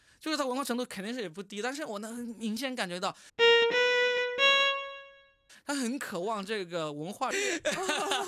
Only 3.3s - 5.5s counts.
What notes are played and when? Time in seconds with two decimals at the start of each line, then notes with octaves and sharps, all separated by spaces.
3.39 A#4
3.73 B4
4.39 C#5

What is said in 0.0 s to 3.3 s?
就是他文化程度肯定是也不低，但是我能明显感觉到